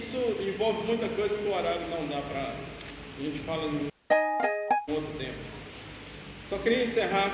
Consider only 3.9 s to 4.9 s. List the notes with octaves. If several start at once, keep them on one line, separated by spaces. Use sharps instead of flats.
D#4 D#5 G#5
F5
G#4 D#5 G#5
G#5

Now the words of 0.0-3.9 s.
isso envolve muita coisa que o horário não dá para. A gente fala em